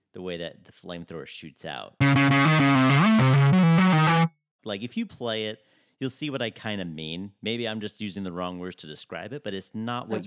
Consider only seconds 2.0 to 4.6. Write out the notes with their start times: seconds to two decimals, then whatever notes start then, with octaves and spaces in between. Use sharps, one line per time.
2.01 C#3
2.16 C#3
2.31 C#3
2.45 D#3
2.60 C#3
2.75 C3
2.90 C#3
3.04 A3
3.19 C3
3.33 C#3
3.53 F#3
3.63 E3
3.78 F#3
3.93 D#3
4.07 E3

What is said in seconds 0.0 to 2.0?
the way that the flamethrower shoots out.